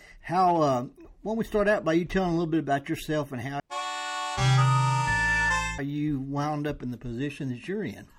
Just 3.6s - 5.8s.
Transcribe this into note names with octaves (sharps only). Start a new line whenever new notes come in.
D4 F#4
C3 D#3 G3 G4 G#4
D4 A#4 D#6
A1 A6
C5 A5